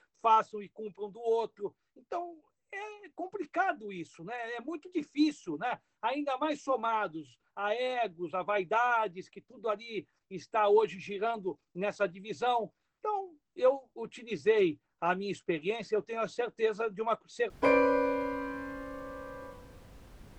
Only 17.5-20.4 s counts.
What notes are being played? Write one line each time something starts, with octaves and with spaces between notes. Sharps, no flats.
C#4 B4 C5 D5 D7